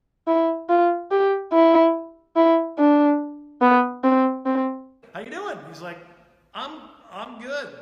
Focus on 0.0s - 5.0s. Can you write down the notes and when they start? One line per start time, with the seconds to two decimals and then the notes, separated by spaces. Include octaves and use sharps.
0.28 E4
0.69 F4
1.11 G4
1.53 E4
2.36 E4
2.79 D4
3.62 B3
4.04 C4
4.46 C4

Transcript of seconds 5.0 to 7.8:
How you doing? He's like, I'm, I'm good.